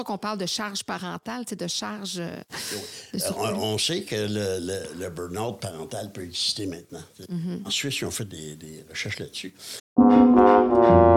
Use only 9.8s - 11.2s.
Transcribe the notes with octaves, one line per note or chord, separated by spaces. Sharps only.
G#2 B3
B3
G#2 F#4
F#4
A#2 F#4
F2